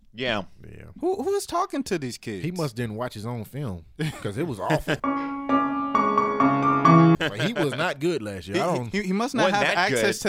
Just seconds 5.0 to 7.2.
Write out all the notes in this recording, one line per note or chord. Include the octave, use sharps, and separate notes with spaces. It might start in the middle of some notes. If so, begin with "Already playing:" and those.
C#4 C#6
C#4 D6
G#3 C#6
C#6
C#3 C#6
D6
E3 C#6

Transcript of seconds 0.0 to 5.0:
Yeah, Yeah. Who who is talking to these kids? He must didn't watch his own film because it was awful.